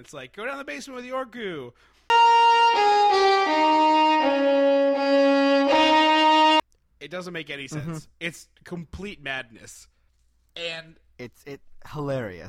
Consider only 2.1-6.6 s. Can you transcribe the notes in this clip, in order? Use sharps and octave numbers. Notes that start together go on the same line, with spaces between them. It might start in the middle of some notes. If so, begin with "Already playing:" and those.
Already playing: A#4
G#4
G4
D#4
C#4
C#4
D#4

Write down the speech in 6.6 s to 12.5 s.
It doesn't make any sense. It's complete madness. And it's it hilarious.